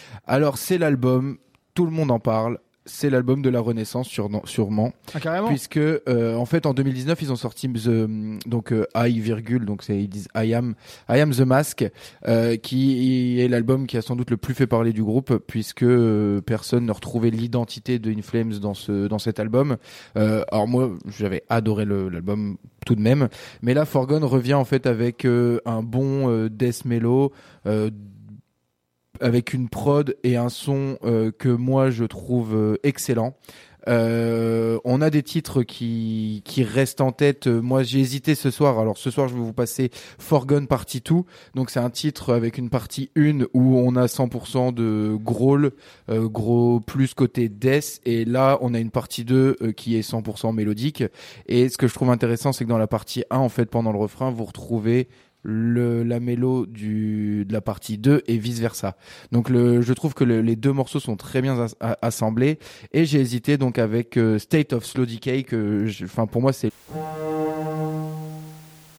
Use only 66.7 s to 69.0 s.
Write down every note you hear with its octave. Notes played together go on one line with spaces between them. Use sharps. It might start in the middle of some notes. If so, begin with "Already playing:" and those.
D#3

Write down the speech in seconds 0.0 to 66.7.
Alors, c'est l'album, tout le monde en parle. C'est l'album de la Renaissance sur, sûrement. Ah, carrément. Puisque euh, en fait en 2019 ils ont sorti the, donc euh, I virgule donc c'est ils disent I am I am the Mask euh, qui est l'album qui a sans doute le plus fait parler du groupe puisque euh, personne ne retrouvait l'identité de In Flames dans ce dans cet album. Euh, alors moi j'avais adoré l'album tout de même, mais là Forgone revient en fait avec un bon death mellow. Avec une prod et un son euh, que moi je trouve euh, excellent. Euh, on a des titres qui qui restent en tête. Moi, j'ai hésité ce soir. Alors ce soir, je vais vous passer Forgone Partie 2. Donc c'est un titre avec une partie 1 où on a 100% de growl, euh, gros plus côté death. Et là, on a une partie 2 euh, qui est 100% mélodique. Et ce que je trouve intéressant, c'est que dans la partie 1, en fait, pendant le refrain, vous retrouvez le la mélo du de la partie 2 et vice versa. Donc le je trouve que le- les deux morceaux sont très bien as- a- assemblés et j'ai hésité donc avec euh, State of Slow Decay que enfin pour moi c'est